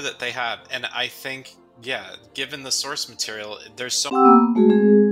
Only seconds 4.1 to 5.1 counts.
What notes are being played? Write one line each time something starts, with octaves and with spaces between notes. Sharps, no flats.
C4 G4 F#5 G5 D6 E6
A#3 B3
G#3 A3 F#4 G#4
G#3 C4 G#4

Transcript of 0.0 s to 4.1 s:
that they have. And I think, yeah, given the source material, there's so